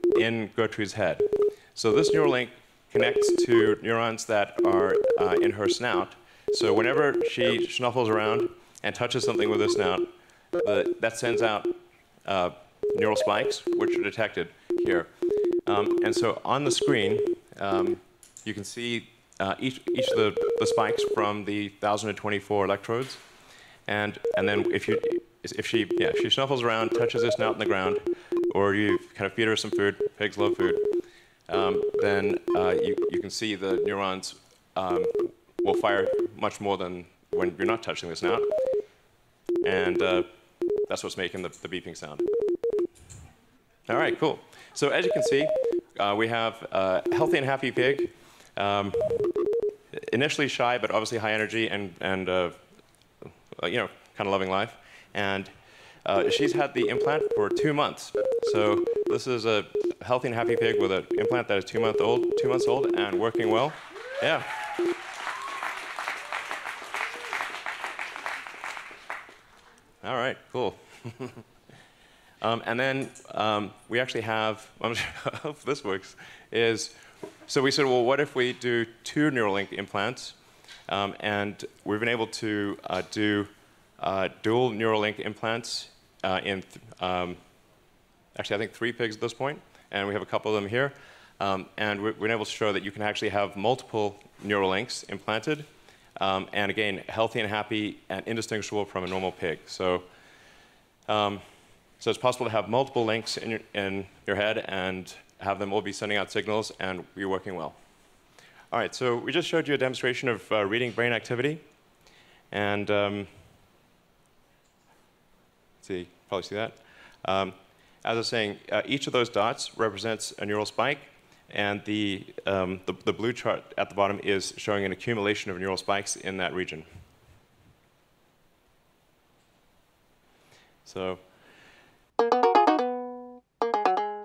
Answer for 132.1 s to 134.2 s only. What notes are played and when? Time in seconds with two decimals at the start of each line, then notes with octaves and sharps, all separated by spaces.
132.19 A#3
132.32 B3
132.43 F#4 A#4
132.55 F4 G#4
132.67 D#4 F#4
132.79 B3
133.62 A#3
133.74 G#3
133.85 F#3
133.97 G#3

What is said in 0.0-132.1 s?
in Gertrude's head. So this Neuralink connects to neurons that are uh, in her snout. So whenever she snuffles around and touches something with her snout, the, that sends out uh, neural spikes, which are detected here. Um, and so on the screen, um, you can see uh, each, each of the, the spikes from the 1024 electrodes. And, and then if, you, if, she, yeah, if she snuffles around, touches this snout in the ground, or you kind of feed her some food, pigs love food, um, then uh, you, you can see the neurons um, will fire much more than when you're not touching the snout. And uh, that's what's making the, the beeping sound. All right, cool. So as you can see, uh, we have a healthy and happy pig. Um, initially shy, but obviously high energy and, and uh, uh, you know, kind of loving life. And uh, she's had the implant for two months. So this is a healthy and happy pig with an implant that is two month old, two months old, and working well. Yeah. All right, cool. um, and then um, we actually have, I hope this works, is so we said, well, what if we do two Neuralink implants? Um, and we've been able to uh, do uh, dual Neuralink implants uh, in, um, actually, I think three pigs at this point, and we have a couple of them here. Um, and we've been able to show that you can actually have multiple Neuralinks implanted, um, and again, healthy and happy and indistinguishable from a normal pig. So, so it's possible to have multiple links in your, in your head and have them all be sending out signals and be working well. All right, so we just showed you a demonstration of uh, reading brain activity. And um, see, probably see that. Um, as I was saying, uh, each of those dots represents a neural spike, and the, um, the, the blue chart at the bottom is showing an accumulation of neural spikes in that region. So,